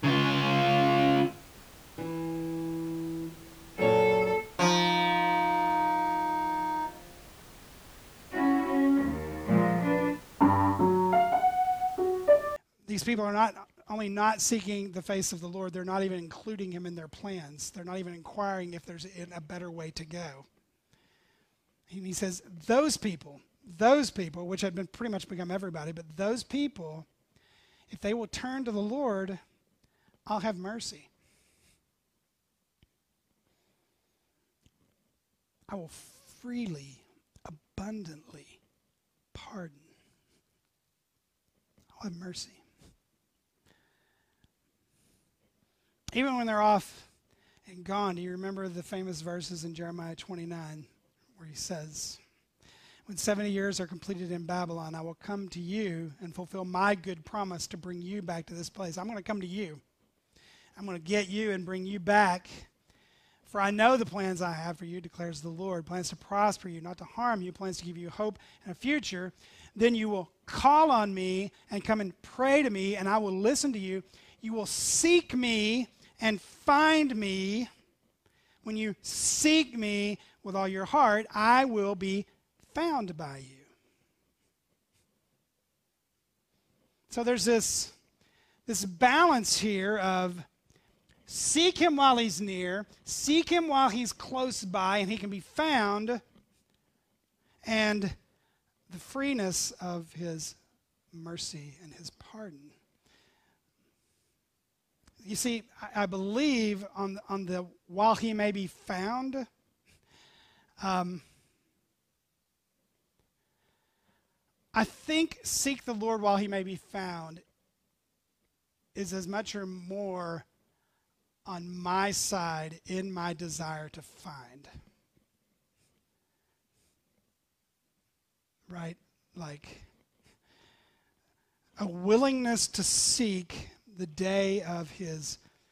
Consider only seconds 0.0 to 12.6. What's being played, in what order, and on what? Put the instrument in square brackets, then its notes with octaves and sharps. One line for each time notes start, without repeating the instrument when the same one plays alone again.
[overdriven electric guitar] C#3 F4
[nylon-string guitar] E3
[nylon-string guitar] F#2 A#2 C#5 [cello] A4
[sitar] F3 [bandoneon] D#4
[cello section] C#4 E4 F#4
C#4
D#2
A#2 F3 G#3
D4 B4
[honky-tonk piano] G2
F#3
F5
F#5
F#4
D5